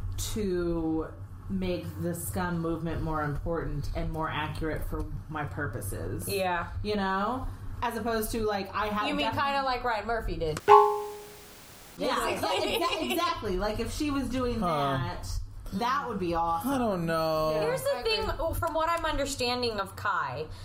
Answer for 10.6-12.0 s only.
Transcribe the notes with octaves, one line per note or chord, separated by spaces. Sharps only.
G#4 G#5 A5 C6 C#6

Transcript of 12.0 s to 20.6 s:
Yeah, exactly, exactly. Like if she was doing that, that would be awesome. I don't know. Here's the I thing, agree. from what I'm understanding of Kai,